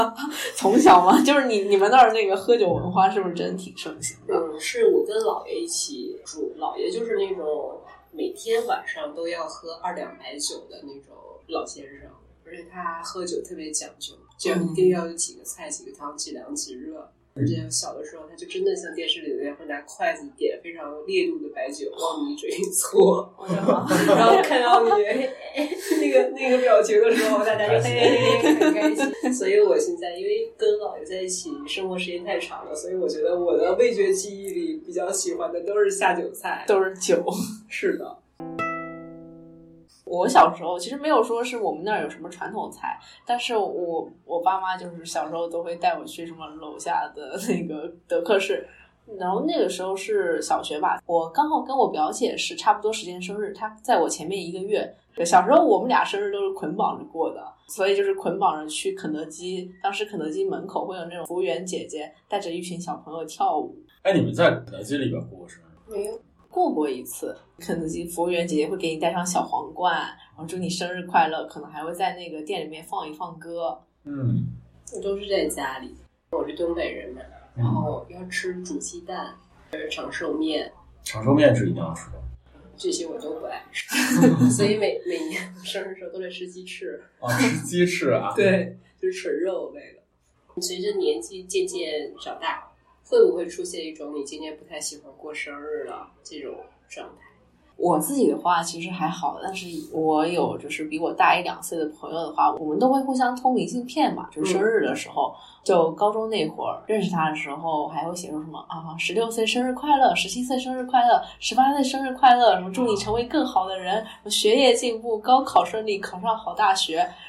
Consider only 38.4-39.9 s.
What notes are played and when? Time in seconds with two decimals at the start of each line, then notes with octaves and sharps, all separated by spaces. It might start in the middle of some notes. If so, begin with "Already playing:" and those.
Already playing: E3 C4
38.59 E5